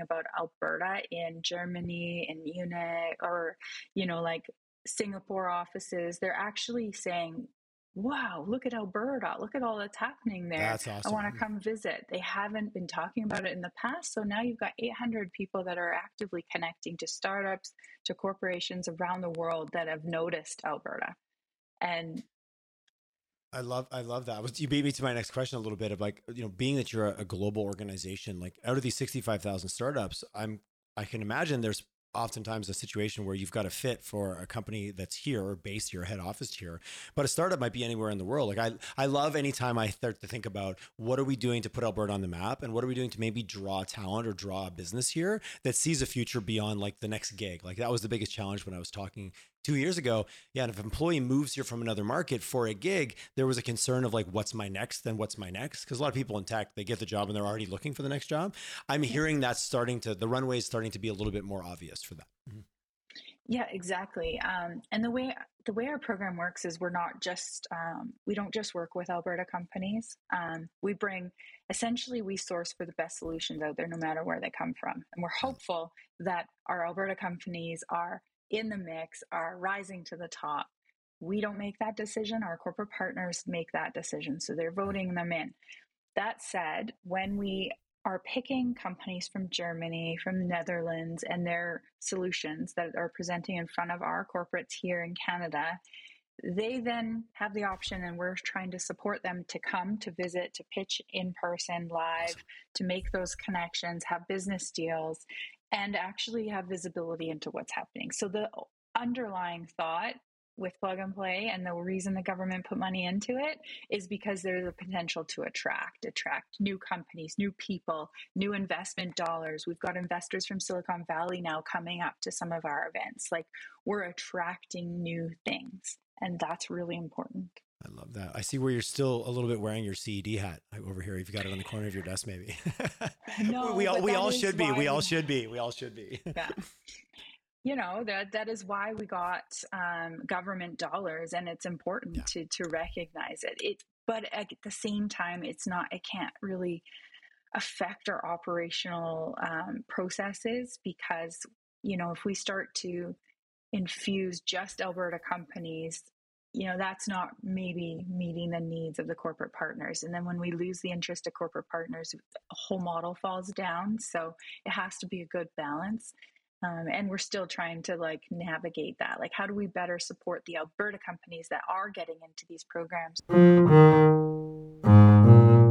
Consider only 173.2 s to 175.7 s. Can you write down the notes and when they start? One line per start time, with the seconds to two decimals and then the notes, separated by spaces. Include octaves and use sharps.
173.30 F3
173.69 D#3
174.85 G#2
175.25 A#2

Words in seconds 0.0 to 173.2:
about Alberta in Germany, in Munich, or, you know, like Singapore offices, they're actually saying, wow, look at Alberta. Look at all that's happening there. That's awesome. I want to come visit. They haven't been talking about it in the past. So now you've got 800 people that are actively connecting to startups, to corporations around the world that have noticed Alberta and I love I love that. You beat me to my next question a little bit of like you know being that you're a, a global organization like out of these 65,000 startups I'm I can imagine there's oftentimes a situation where you've got a fit for a company that's here or based here, head office here, but a startup might be anywhere in the world. Like I, I love anytime I start to think about what are we doing to put Alberta on the map and what are we doing to maybe draw talent or draw a business here that sees a future beyond like the next gig. Like that was the biggest challenge when I was talking two years ago, yeah, and if an employee moves here from another market for a gig, there was a concern of like, what's my next? Then what's my next? Because a lot of people in tech, they get the job and they're already looking for the next job. I'm hearing that's starting to, the runway is starting to be a little bit more obvious for that. Mm-hmm. Yeah, exactly. Um, and the way the way our program works is we're not just um, we don't just work with Alberta companies. Um, we bring essentially we source for the best solutions out there, no matter where they come from, and we're hopeful that our Alberta companies are in the mix are rising to the top. We don't make that decision, our corporate partners make that decision. So they're voting them in. That said, when we are picking companies from Germany, from the Netherlands, and their solutions that are presenting in front of our corporates here in Canada, they then have the option, and we're trying to support them to come to visit, to pitch in person, live, to make those connections, have business deals, and actually have visibility into what's happening. So the underlying thought with plug and play and the reason the government put money into it is because there's a potential to attract attract new companies new people new investment dollars. We've got investors from silicon valley now coming up to some of our events. Like we're attracting new things and that's really important I love that. I see where you're still a little bit wearing your CED hat over here. You've got it on the corner of your desk, maybe. no, we all we all should be. We all should be. We all should be. yeah. You know that that is why we got um, government dollars, and it's important yeah. to to recognize it. It, but at the same time, it's not. It can't really affect our operational um, processes because you know if we start to infuse just Alberta companies you know that's not maybe meeting the needs of the corporate partners. And then when we lose the interest of corporate partners the whole model falls down. So it has to be a good balance. Um, and we're still trying to like navigate that. Like how do we better support the alberta companies that are getting into these programs